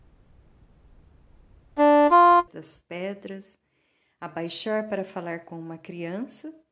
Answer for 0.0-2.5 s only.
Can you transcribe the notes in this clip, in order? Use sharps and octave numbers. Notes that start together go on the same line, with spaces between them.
D4
F4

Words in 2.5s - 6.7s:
das pedras, abaixar para falar com uma criança